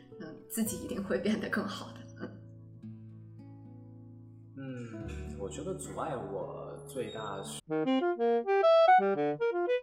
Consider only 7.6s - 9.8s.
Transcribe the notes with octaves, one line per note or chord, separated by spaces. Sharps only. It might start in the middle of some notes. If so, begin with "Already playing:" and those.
D#3
C4
F4
A#3
G4
E5
F#5
G3
D3
A#4
F4
B4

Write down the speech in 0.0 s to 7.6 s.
嗯，自己一定会变得更好的。嗯，我觉得阻碍我最大